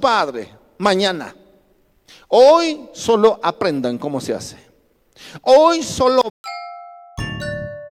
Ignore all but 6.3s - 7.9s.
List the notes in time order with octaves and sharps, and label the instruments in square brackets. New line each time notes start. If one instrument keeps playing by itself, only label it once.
[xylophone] F5 G5 E6
[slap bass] D1 G#2 B2 [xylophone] C#6 A6 F7
[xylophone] D5 F#6 A6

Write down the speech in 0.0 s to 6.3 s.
Padre mañana. Hoy solo aprendan cómo se hace. Hoy solo